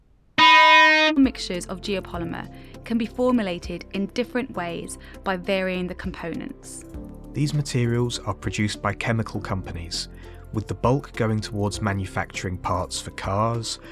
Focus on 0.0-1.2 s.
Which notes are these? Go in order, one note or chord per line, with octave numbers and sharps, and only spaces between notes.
D#4 B5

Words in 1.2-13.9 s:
mixtures of geopolymer can be formulated in different ways by varying the components. These materials are produced by chemical companies, with the bulk going towards manufacturing parts for cars